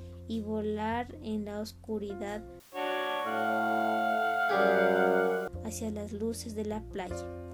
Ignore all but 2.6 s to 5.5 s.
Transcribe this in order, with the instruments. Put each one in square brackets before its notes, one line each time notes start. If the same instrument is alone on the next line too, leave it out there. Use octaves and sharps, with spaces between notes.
[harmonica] D4 F#4 C#5
[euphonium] A2 [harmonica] F5 F#5
[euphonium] F#2 [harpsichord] G3 G4 G#4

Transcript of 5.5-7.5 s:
hacia las luces de la playa.